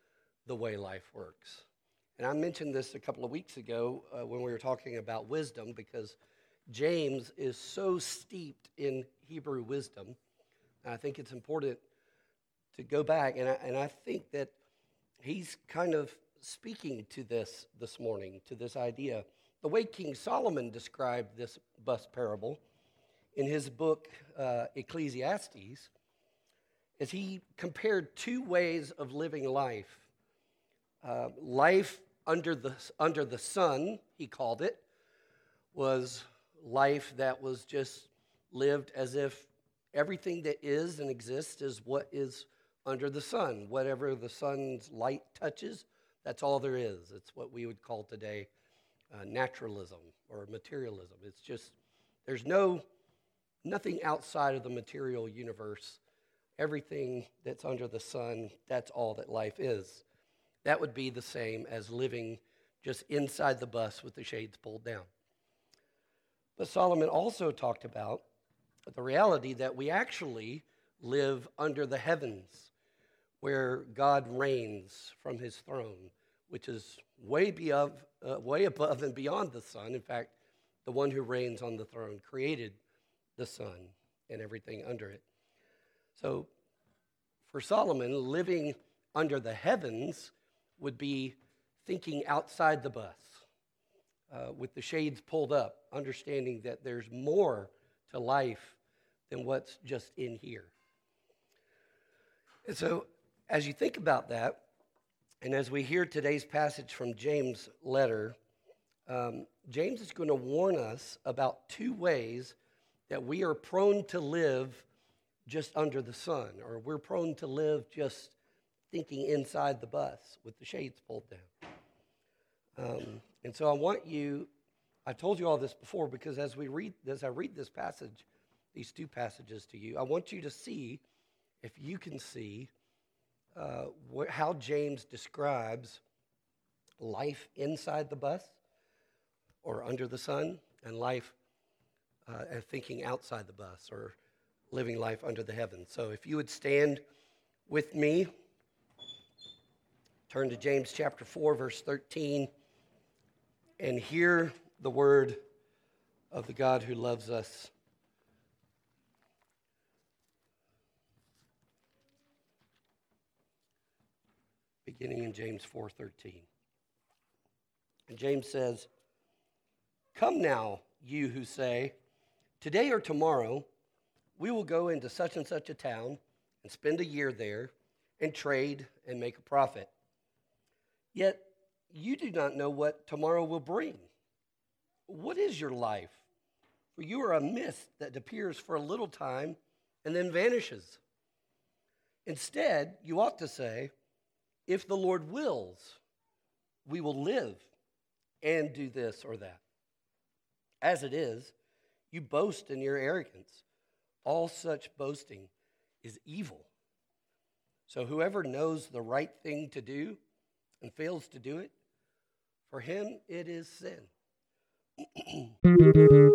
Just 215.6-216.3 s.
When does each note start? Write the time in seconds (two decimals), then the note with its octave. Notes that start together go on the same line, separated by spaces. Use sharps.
215.64 F3
215.74 F4
215.79 D#3
215.85 G4
215.95 D#3 G#4
216.10 D3